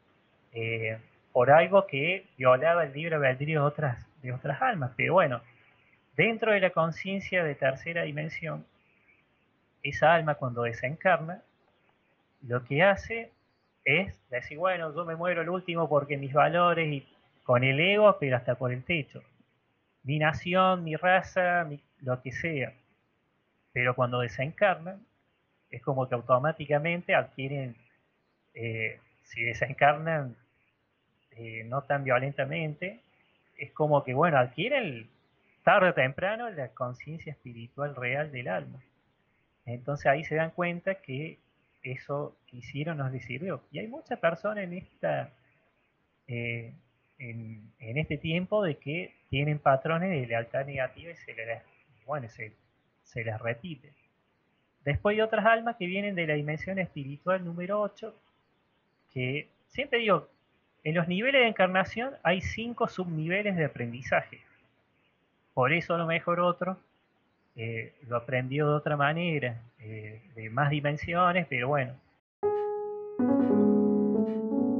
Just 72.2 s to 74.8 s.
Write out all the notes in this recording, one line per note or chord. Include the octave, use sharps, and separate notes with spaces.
G#4
B3
C#4
B3
G#3
G#3
A3
C#4
B3